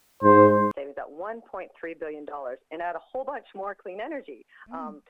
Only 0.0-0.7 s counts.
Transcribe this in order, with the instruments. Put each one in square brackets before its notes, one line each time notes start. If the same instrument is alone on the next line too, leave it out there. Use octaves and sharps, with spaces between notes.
[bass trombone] G#2 [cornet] C5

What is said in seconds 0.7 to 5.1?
savings, that $1.3 billion, and add a whole bunch more clean energy um, mm.